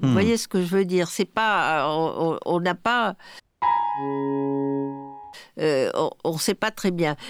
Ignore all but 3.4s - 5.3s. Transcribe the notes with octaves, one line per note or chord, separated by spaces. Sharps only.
G#5 A#5 B5
C#3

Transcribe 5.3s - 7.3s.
euh, on ne sait pas très bien.